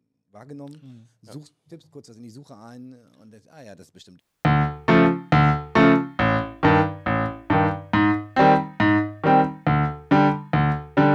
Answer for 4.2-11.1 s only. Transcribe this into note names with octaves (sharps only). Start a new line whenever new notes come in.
D2
C#3 F3 A3
D2
C#3 F3 A3
A1
G2 D#3
A1
G2 D#3
G#2
D#3 G3 C4
G#2
D#3 G3 C4
D2
D3 G3
D2
D3 G3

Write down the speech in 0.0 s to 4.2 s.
wahrgenommen, mhm. suchst, tippst kurz was in die Suche ein und denkst, ah ja, das ist bestimmt